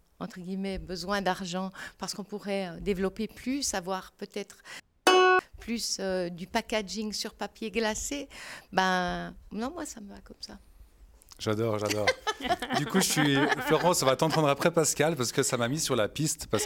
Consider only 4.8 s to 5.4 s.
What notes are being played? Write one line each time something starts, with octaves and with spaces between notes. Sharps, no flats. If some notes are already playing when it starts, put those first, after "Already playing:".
F#4